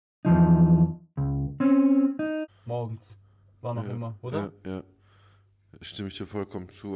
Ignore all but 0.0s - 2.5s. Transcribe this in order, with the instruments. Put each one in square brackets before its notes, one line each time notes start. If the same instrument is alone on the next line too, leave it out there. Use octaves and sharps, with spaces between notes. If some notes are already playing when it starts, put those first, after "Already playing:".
[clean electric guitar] E2 E3 F3 D#4
C#2
C4 C#4
D#4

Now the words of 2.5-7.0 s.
morgens. War noch ja, immer, oder? Ja, ja. Stimme ich dir vollkommen zu.